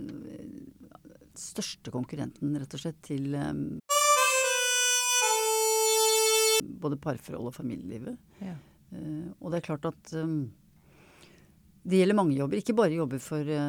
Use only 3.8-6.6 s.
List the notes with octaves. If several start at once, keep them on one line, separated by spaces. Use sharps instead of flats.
D5
C5
B4
A4